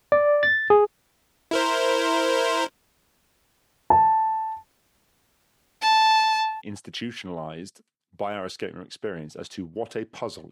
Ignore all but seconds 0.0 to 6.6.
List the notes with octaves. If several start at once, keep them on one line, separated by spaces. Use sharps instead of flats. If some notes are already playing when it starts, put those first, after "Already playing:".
D5
A6
G#4
E4 A#4 C5
A5
A5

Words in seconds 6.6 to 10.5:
institutionalized by our escape room experience as to what a puzzle